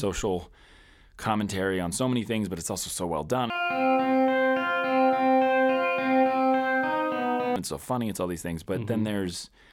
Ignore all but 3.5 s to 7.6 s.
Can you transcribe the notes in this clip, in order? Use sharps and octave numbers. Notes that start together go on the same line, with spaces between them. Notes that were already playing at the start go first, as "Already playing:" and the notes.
Already playing: F4
C4
C4
C5
F4
C4
C4
C5
F4
C4
C4
C5
D#4
B3
B3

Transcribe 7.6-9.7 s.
It's so funny. It's all these things. But Mm-hmm. then there's,